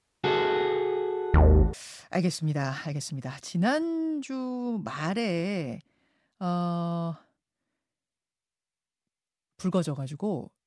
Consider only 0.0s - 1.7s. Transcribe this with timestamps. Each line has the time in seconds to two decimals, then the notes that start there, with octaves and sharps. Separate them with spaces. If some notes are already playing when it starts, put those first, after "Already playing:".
0.24 F#4 G#4 A4
1.34 G#1 D#2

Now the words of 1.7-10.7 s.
알겠습니다. 알겠습니다. 지난주 말에 어 불거져 가지고